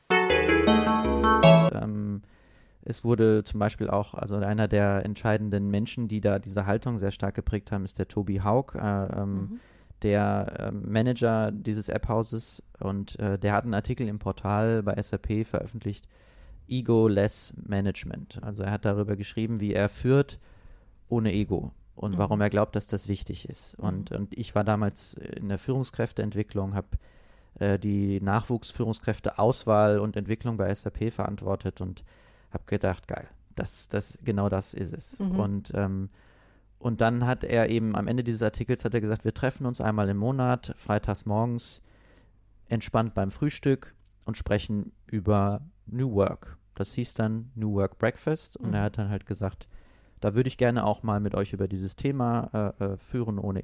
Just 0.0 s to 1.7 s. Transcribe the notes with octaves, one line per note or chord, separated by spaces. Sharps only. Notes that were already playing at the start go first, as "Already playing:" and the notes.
F#3 F#4 A4
D#2 G#4 B4
D#2 E4 G#4
A3 D#5 F#5
A3
C#2
A3
E3 C#5 E5